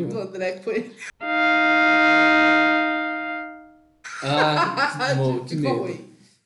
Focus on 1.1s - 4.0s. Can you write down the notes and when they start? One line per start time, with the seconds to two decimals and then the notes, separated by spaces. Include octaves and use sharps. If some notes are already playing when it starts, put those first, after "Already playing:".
1.26 D#4 F5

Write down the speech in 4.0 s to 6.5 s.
Ah, mo- que Ficou medo.